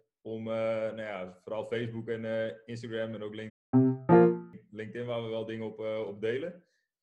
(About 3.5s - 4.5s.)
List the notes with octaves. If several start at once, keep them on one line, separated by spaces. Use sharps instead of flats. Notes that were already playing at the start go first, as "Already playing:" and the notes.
C3
F3 A#3 F4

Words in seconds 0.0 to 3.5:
Om, uh, nou ja, vooral Facebook en uh, Instagram en ook